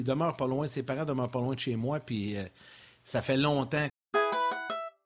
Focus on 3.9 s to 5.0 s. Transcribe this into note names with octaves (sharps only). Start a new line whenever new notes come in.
E4 G#4 B4 G#5
B4 B5
F#5
E5